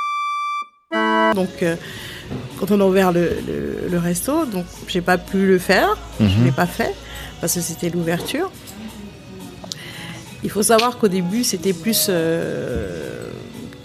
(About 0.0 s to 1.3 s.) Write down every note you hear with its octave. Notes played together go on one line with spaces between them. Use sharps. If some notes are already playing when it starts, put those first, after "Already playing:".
Already playing: D6
A3 E4 B5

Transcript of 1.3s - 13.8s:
Donc, quand on a ouvert le, le, le resto, donc j'ai pas pu le faire. Je l'ai pas fait parce que c'était l'ouverture. Il faut savoir qu'au début, c'était plus euh,